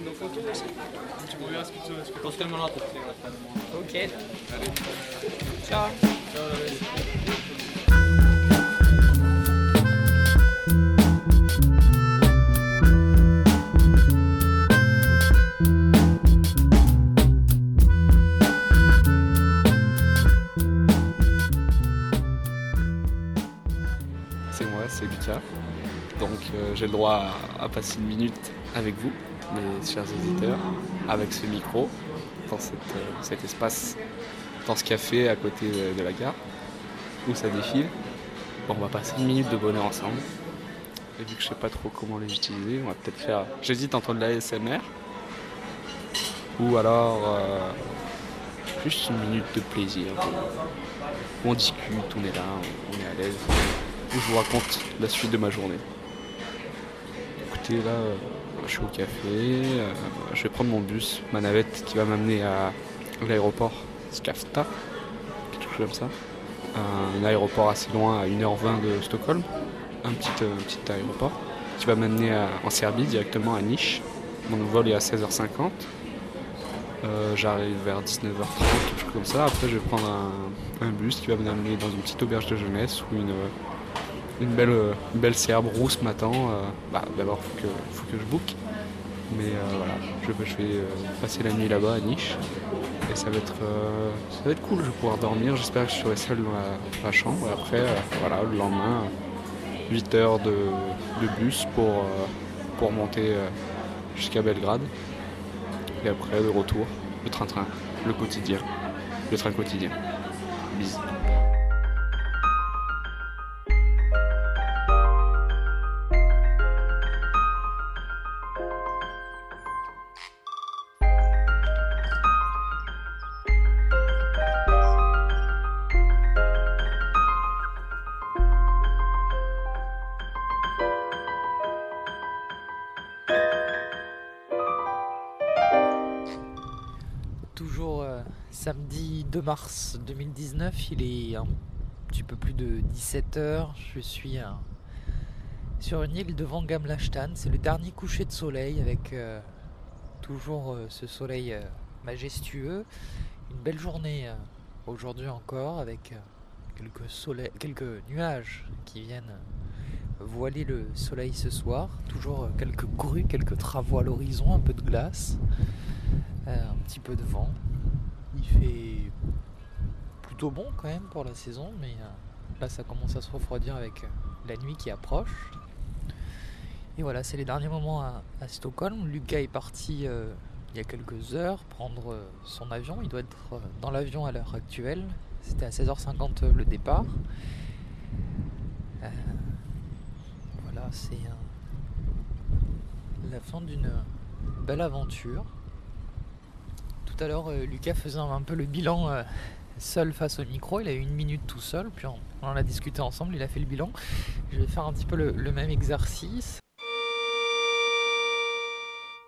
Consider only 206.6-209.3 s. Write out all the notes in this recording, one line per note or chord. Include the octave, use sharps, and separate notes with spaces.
A#4 D6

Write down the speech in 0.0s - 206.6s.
nos, photos aussi. Tu me ce que tu veux. Ok. Allez. Ciao. Ciao. Donc euh, j'ai le droit à, passer une minute avec vous, mes chers auditeurs, avec ce micro, dans euh, cet espace, dans ce café à côté de, la gare, où ça défile. Bon, on va passer une minute de bonheur ensemble. Et vu que je sais pas trop comment les utiliser, on va peut-être faire. J'hésite entre de l'ASMR ou alors euh, juste une minute de plaisir où on discute, on est là, on est à l'aise où je vous raconte la suite de ma journée. Là, euh, je suis au café, euh, je vais prendre mon bus, ma navette qui va m'amener à l'aéroport Skafta, quelque chose comme ça. Un, aéroport assez loin, à 1h20 de Stockholm, un petit, euh, aéroport, qui va m'amener en Serbie directement à Niche. Mon vol est à 16h50. J'arrive vers 19h30, quelque chose comme ça. Après, je vais prendre un, bus qui va m'amener dans une petite auberge de jeunesse ou une, une belle, euh, belle Serbe rousse m'attend. Euh, bah, D'abord, il faut que, faut que je book. Mais euh, voilà, je, je vais passer la nuit là-bas à Niche. Et ça va, être, ça va être cool, je vais pouvoir dormir. J'espère que je serai seul dans la, chambre. Et après, voilà, le lendemain, 8 heures de, bus pour, pour monter jusqu'à Belgrade. Et après, de retour, le train-train, le quotidien, le train quotidien. Bisous. Mars 2019, il est un petit peu plus de 17h. Je suis sur une île devant Gamlachtan. C'est le dernier coucher de soleil avec euh, toujours euh, ce soleil euh, majestueux. Une belle journée aujourd'hui encore avec quelques, quelques nuages qui viennent voiler le soleil ce soir. Toujours quelques grues, quelques travaux à l'horizon, un peu de glace, un petit peu de vent. Il fait plutôt bon quand même pour la saison, mais euh, Là, ça commence à se refroidir avec la nuit qui approche. Et voilà, c'est les derniers moments à, Stockholm. Lucas est parti euh, il y a quelques heures prendre euh, son avion. Il doit être euh, dans l'avion à l'heure actuelle. C'était à 16h50 le départ. voilà, c'est la fin d'une belle aventure. Tout à l'heure, Lucas faisait un peu le bilan seul face au micro. Il a eu une minute tout seul, puis on, en a discuté ensemble. Il a fait le bilan. Je vais faire un petit peu le, même exercice.